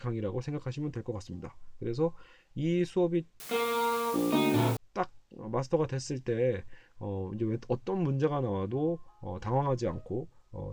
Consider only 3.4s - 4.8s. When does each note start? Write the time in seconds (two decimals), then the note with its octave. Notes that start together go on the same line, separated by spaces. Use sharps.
3.51 A#3
4.13 A#1 D6
4.32 D2 A#3 D#4
4.54 F2 A#2 D4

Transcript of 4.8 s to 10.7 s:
딱 마스터가 됐을 때 어, 이제 어떤 문제가 나와도 어, 당황하지 않고 어,